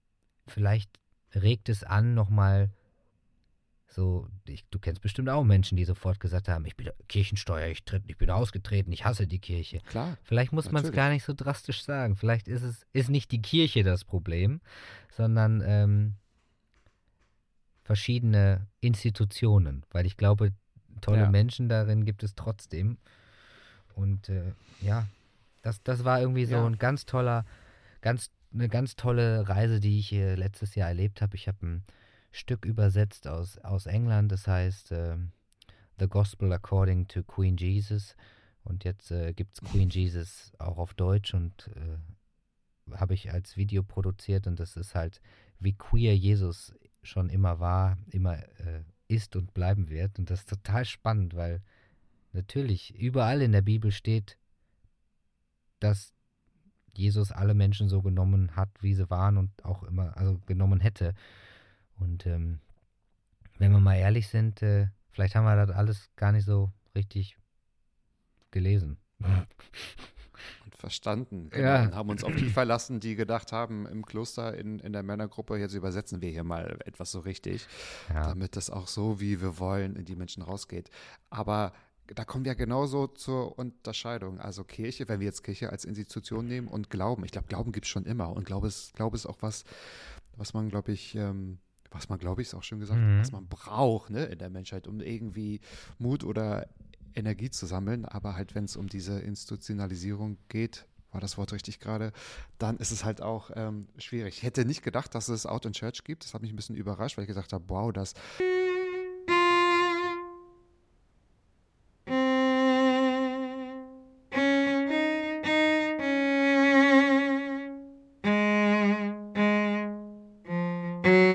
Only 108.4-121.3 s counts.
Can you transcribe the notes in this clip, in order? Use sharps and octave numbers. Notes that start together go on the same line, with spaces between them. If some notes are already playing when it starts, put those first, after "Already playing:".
Already playing: F#4
F4
C4
C#4
D#4
D#4
C#4
G#3
G#3
F3
F#3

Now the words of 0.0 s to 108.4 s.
vielleicht regt es an, nochmal so, ich, du kennst bestimmt auch Menschen, die sofort gesagt haben, ich bin Kirchensteuer, ich, tritt, ich bin ausgetreten, ich hasse die Kirche. Klar. Vielleicht muss man es gar nicht so drastisch sagen. Vielleicht ist es ist nicht die Kirche das Problem, sondern ähm, verschiedene Institutionen, weil ich glaube, tolle Ja. Menschen darin gibt es trotzdem. Und äh, ja, das, das war irgendwie so Ja. ein ganz toller, ganz eine ganz tolle Reise, die ich äh, letztes Jahr erlebt habe. Ich habe ein Stück übersetzt aus, aus England, das heißt ähm, The Gospel According to Queen Jesus. Und jetzt äh, gibt es Queen Jesus auch auf Deutsch und äh, habe ich als Video produziert und das ist halt, wie queer Jesus schon immer war, immer äh, ist und bleiben wird. Und das ist total spannend, weil natürlich überall in der Bibel steht, dass Jesus alle Menschen so genommen hat, wie sie waren und auch immer, also genommen hätte. Und ähm, wenn wir mal ehrlich sind, äh, vielleicht haben wir das alles gar nicht so richtig gelesen. Und verstanden. Ja. Und haben uns auf die verlassen, die gedacht haben, im Kloster in, in der Männergruppe, jetzt übersetzen wir hier mal etwas so richtig, Ja. damit das auch so, wie wir wollen, in die Menschen rausgeht. Aber da kommen wir genauso zur Unterscheidung. Also Kirche, wenn wir jetzt Kirche als Institution nehmen und Glauben. Ich glaube, Glauben gibt's schon immer. Und Glaube ist, Glaube ist auch was, was man, glaube ich, ähm, was man, glaube ich, ist auch schon gesagt, Mhm. was man braucht ne, in der Menschheit, um irgendwie Mut oder Energie zu sammeln. Aber halt, wenn es um diese Institutionalisierung geht, war das Wort richtig gerade, dann ist es halt auch ähm, schwierig. Ich hätte nicht gedacht, dass es Out in Church gibt. Das hat mich ein bisschen überrascht, weil ich gesagt habe, wow, das